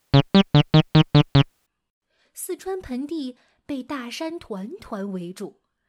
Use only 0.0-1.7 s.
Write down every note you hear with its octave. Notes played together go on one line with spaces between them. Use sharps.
C#3
G3
D3
D#3
D#3
D3
C#3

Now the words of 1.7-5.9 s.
四川盆地被大山团团围住。